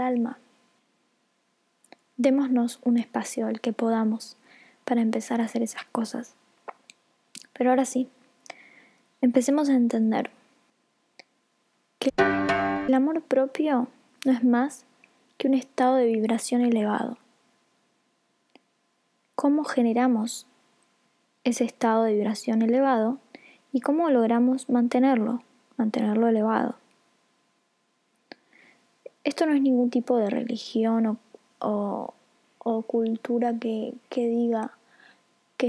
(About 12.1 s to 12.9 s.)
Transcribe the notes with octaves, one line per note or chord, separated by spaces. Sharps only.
G2 G4
G2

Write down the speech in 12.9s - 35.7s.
el amor propio no es más que un estado de vibración elevado. ¿Cómo generamos ese estado de vibración elevado y cómo logramos mantenerlo, mantenerlo elevado? Esto no es ningún tipo de religión o, cultura que, diga que